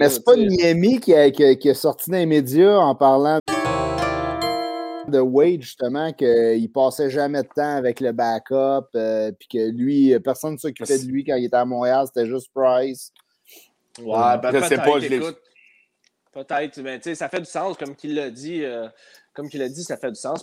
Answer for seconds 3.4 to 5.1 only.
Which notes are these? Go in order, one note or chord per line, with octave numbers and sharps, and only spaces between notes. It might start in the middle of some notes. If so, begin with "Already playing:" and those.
D#4 E4 G4 C#5 D5 G#6 G7
D#2 C3
F4 D5
A#4 F5 C6 C7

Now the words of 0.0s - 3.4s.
Mais c'est pas Miami qui a, qui, a, sorti dans les médias en parlant